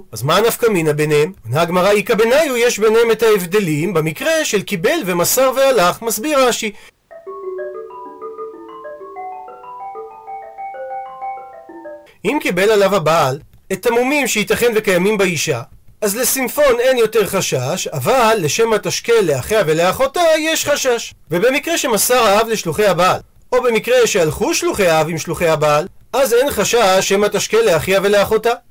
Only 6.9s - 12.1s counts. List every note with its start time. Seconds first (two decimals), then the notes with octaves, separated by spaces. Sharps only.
7.11 E5
7.27 G4
7.43 F#4
7.58 D5
7.74 A4
7.90 B5
8.05 D4
8.22 A4
8.38 A4
8.53 E4
8.69 C6
8.84 D5
9.00 G4
9.16 F#5
9.32 A5
9.48 B4
9.63 B5
9.80 G5
9.95 A4
10.11 A5
10.27 G5
10.42 E5
10.58 G5
10.74 C5
10.90 G5
11.06 C6
11.21 G5
11.37 B4
11.53 E5
11.69 E4
11.85 D5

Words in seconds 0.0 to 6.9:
אז מה הנפקא מינה ביניהם? עונה הגמרא איכא ביניו יש ביניהם את ההבדלים במקרה של קיבל ומסר והלך, מסביר רש"י.